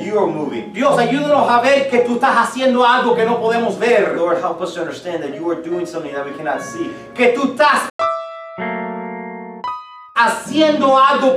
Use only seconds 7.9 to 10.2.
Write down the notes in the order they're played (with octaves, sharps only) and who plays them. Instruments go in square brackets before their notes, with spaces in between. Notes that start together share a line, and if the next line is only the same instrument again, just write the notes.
[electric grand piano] E5 D6 E6
[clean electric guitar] F#3 A3 A#3
[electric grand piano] B5 D#6